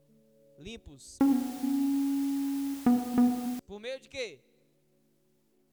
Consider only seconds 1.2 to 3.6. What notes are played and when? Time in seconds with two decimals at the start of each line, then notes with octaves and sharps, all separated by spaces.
1.21 C#4
1.32 B3
1.63 C#4
2.86 B3
3.18 B3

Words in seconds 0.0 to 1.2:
limpos.